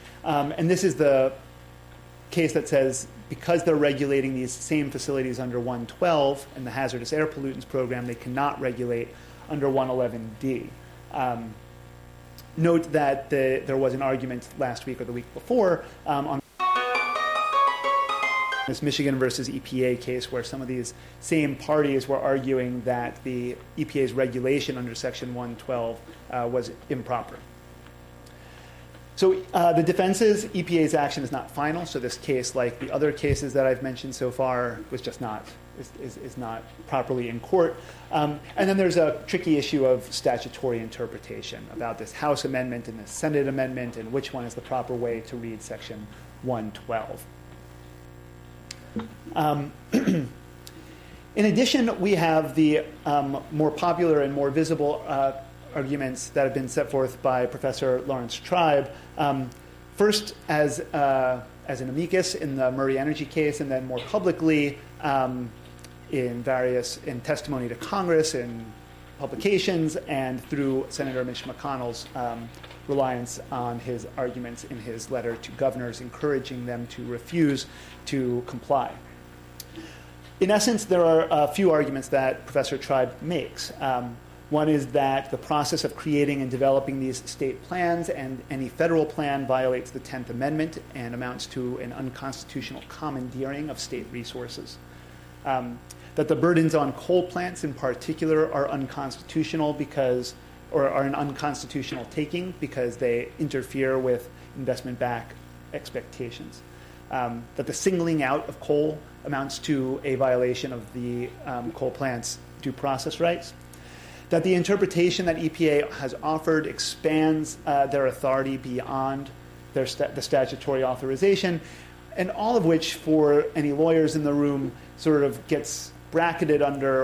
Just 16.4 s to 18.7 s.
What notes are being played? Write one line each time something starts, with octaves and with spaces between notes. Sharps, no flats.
F#4
B3
D6
D#5
D#6
C#5
B5
C#5
D#6
C6
G5